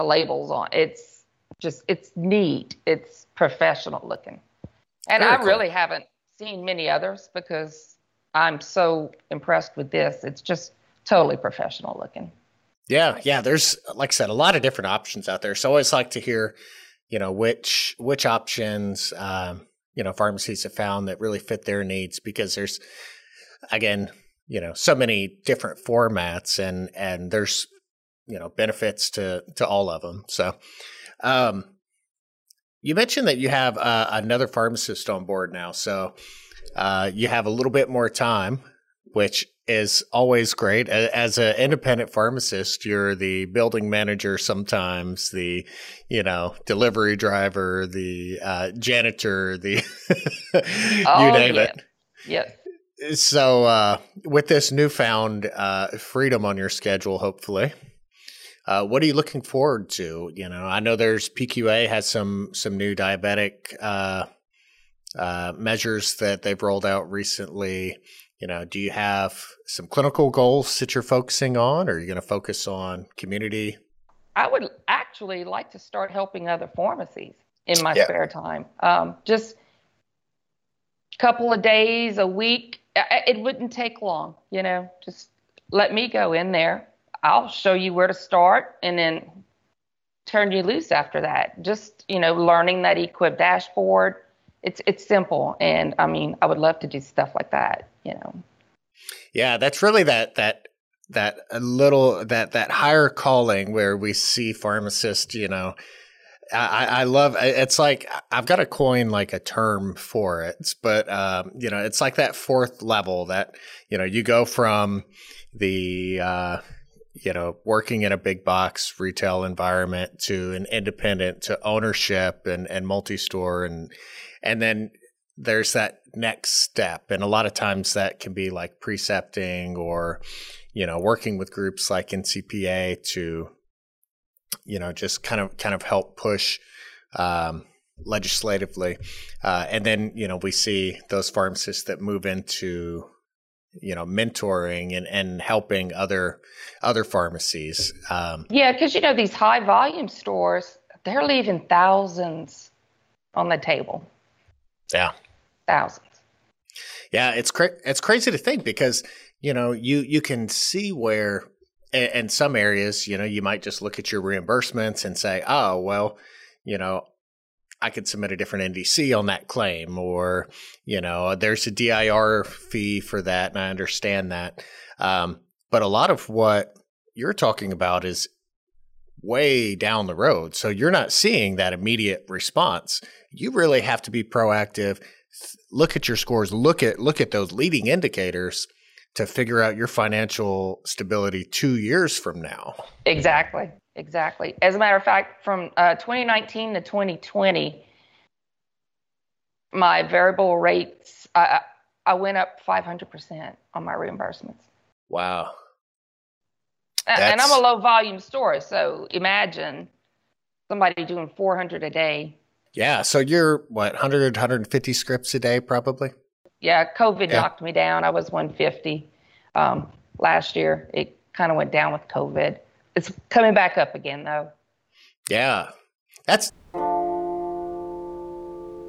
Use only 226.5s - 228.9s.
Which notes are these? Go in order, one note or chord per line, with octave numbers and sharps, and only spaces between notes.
F3 A3 D4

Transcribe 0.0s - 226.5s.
of labels on. It's just it's neat. It's professional looking, and Very I cool. really haven't seen many others because I'm so impressed with this. It's just totally professional looking. Yeah, yeah. There's like I said, a lot of different options out there. So I always like to hear, you know, which which options um, you know pharmacies have found that really fit their needs because there's again, you know, so many different formats and and there's you know benefits to to all of them. So, um, you mentioned that you have uh, another pharmacist on board now, so uh, you have a little bit more time, which is always great. As an independent pharmacist, you're the building manager sometimes, the you know delivery driver, the uh, janitor, the you Oh, name yeah. it. Yes. So, uh, with this newfound uh, freedom on your schedule, hopefully, uh, what are you looking forward to? You know, I know there's PQA has some some new diabetic uh, uh, measures that they've rolled out recently. You know, do you have some clinical goals that you're focusing on, or are you going to focus on community? I would actually like to start helping other pharmacies in my Yeah. spare time. Um, just a couple of days a week. It wouldn't take long, you know. Just let me go in there. I'll show you where to start, and then turn you loose after that. Just you know, learning that EQuIPP dashboard. It's it's simple, and I mean, I would love to do stuff like that. You know. Yeah, that's really that that that a little that that higher calling where we see pharmacists. You know, I, I love it's like I've got to coin like a term for it, but um, you know, it's like that fourth level that you know you go from the uh, you know working in a big box retail environment to an independent to ownership and and multi store and and then there's that next step. And a lot of times that can be like precepting or you know working with groups like ncpa to you know just kind of kind of help push um, legislatively uh, and then you know we see those pharmacists that move into you know mentoring and, and helping other other pharmacies um, Yeah, because you know these high volume stores, they're leaving thousands on the table. yeah Thousands. Yeah, it's cra- it's crazy to think because you know you you can see where in some areas you know you might just look at your reimbursements and say, oh well, you know, I could submit a different NDC on that claim, or you know, there's a DIR fee for that, and I understand that. Um, but a lot of what you're talking about is way down the road, so you're not seeing that immediate response. You really have to be proactive look at your scores look at look at those leading indicators to figure out your financial stability two years from now Exactly. Exactly. As a matter of fact, from uh, 2019 to 2020, my variable rates, I, I went up 500% on my reimbursements. wow A- And I'm a low volume store, so imagine somebody doing 400 a day. yeah so you're what 100 150 scripts a day probably Yeah, COVID Yeah. knocked me down. I was 150 um, last year. It kind of went down with COVID. It's coming back up again, though. yeah that's